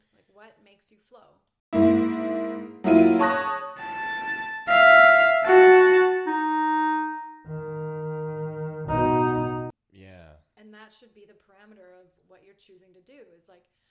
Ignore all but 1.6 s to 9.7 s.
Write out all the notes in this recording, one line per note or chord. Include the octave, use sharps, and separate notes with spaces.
G#2 A#3 E4
F#3 A#3 E4 F4 D#7
C#5 A5 C#6 D#6 F#6 A#6
A5
E5 F5
F#4 A5
D#4
D#3
B2 D#4